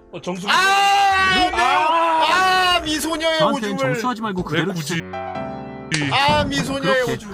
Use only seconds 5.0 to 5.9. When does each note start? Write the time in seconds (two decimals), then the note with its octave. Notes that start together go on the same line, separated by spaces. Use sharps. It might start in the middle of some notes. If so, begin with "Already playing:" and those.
Already playing: F#2 F#3
5.13 E5 G5
5.27 F#5
5.35 D2 C3 G3 E5 G5